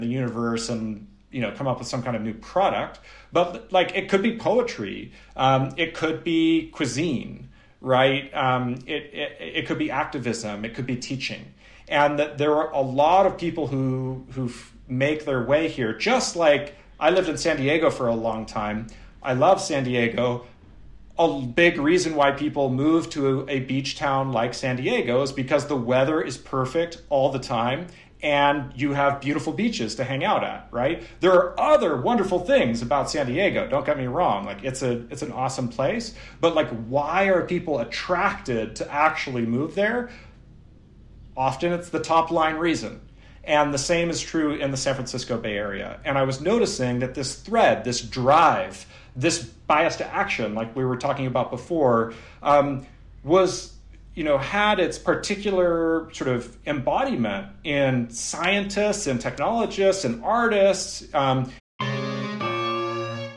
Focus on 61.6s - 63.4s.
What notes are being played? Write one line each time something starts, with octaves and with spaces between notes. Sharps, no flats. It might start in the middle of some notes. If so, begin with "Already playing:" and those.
C3 G#3 C#5 D5 C6
A#2 F4 C#5 D5 G5 A5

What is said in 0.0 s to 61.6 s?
the universe and you know come up with some kind of new product, but like it could be poetry, um, it could be cuisine, right? Um, it, it it could be activism, it could be teaching, and that there are a lot of people who who make their way here. Just like I lived in San Diego for a long time. I love San Diego, a big reason why people move to a, beach town like San Diego is because the weather is perfect all the time and you have beautiful beaches to hang out at, right? There are other wonderful things about San Diego. Don't get me wrong. Like it's a it's an awesome place, but like why are people attracted to actually move there? Often it's the top line reason. And the same is true in the San Francisco Bay Area. And I was noticing that this thread, this drive, this bias to action, like we were talking about before, um, was you know had its particular sort of embodiment in scientists and technologists and artists um,